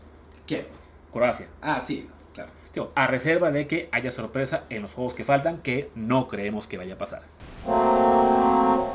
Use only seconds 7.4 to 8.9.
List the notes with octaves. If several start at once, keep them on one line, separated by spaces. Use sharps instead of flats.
F#3 A3 A#3 C4